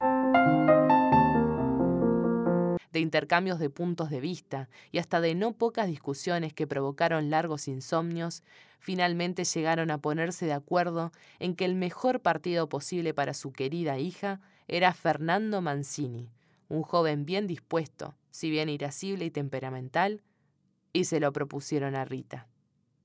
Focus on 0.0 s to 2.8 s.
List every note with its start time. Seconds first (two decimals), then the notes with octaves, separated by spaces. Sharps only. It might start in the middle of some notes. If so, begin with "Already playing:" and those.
0.01 C4 A5
0.23 C4
0.34 F5
0.45 D#3
0.68 C4 D#5
0.90 C4 A5
1.12 D#2 A5
1.34 A#3
1.57 C2
1.79 F3
2.01 A#3
2.24 A#3
2.46 F3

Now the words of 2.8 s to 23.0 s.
de intercambios de puntos de vista y hasta de no pocas discusiones que provocaron largos insomnios, finalmente llegaron a ponerse de acuerdo en que el mejor partido posible para su querida hija era Fernando Mancini, un joven bien dispuesto, si bien irascible y temperamental, y se lo propusieron a Rita.